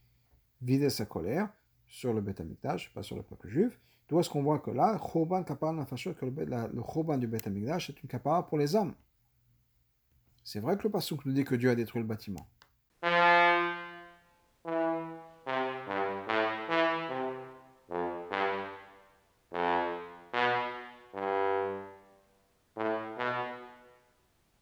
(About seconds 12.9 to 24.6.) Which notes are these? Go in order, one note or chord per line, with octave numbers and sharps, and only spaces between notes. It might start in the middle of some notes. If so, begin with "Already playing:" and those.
F3
E3
C3
G2
A2
E3
C3
F2
G2
F2
B2
G2
A2
B2